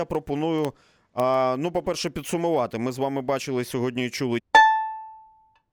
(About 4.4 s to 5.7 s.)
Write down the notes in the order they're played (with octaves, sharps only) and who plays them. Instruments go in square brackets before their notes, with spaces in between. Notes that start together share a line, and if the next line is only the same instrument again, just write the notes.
[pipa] A5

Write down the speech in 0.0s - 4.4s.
пропоную. А, ну, по-перше, підсумувати. Ми з вами бачили сьогодні і чули